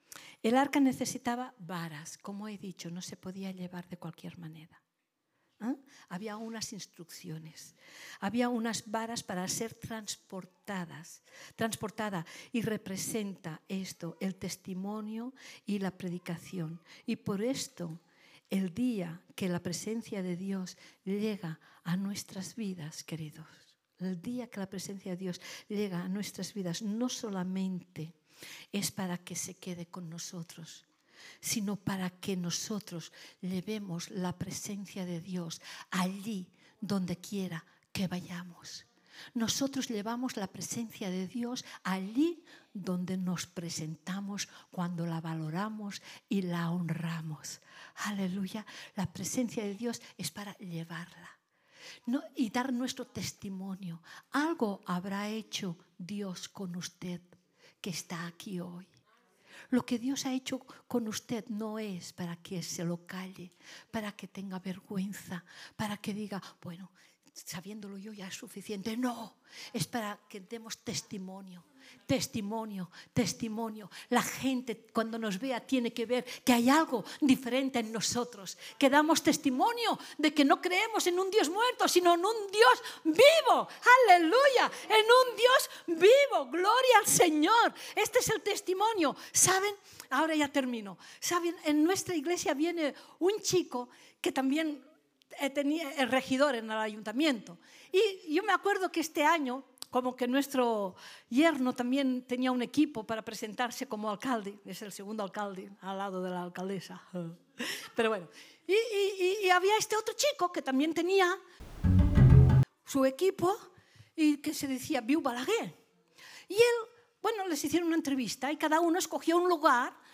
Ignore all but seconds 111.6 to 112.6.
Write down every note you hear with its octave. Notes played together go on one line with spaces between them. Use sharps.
F#2
D4
C3 F4
E2
C3